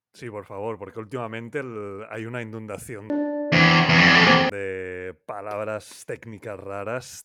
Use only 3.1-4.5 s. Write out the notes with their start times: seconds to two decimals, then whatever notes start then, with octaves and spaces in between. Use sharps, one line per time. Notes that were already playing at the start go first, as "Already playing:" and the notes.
Already playing: D4
3.52 E2 C4
3.89 E2
3.98 F2
4.06 E2
4.15 F2
4.23 E2 C4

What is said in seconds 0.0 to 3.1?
Sí, por favor, porque últimamente hay una inundación